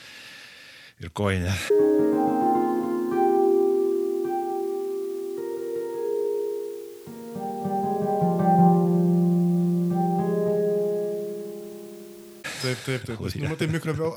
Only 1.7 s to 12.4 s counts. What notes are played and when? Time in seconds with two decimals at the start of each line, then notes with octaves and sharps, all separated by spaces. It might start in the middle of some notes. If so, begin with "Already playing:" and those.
Already playing: D#4 G#4
1.79 C#4
1.99 A#3
2.12 C4
2.27 C4
2.41 F4
2.55 F4
2.83 F4
3.11 G4
4.24 G4
5.37 A#4
5.57 A#4
5.75 A#4
5.94 G#4
7.06 A#3
7.35 G3
7.64 G3
7.83 G#3
8.01 G3
8.21 F3
8.39 G3
8.58 F3
9.90 G3
10.18 G#3
10.46 G#3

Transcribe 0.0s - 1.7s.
ir kojinė.